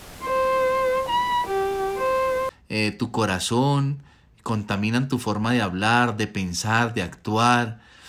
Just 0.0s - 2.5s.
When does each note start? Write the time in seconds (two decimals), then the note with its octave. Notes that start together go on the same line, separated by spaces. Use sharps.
0.24 C5
1.09 B5
1.47 G4
1.97 C5